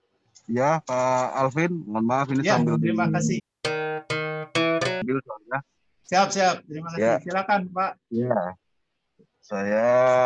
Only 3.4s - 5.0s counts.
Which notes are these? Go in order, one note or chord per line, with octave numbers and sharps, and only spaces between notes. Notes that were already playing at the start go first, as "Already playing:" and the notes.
D#3
D#3
E3
F3
F#3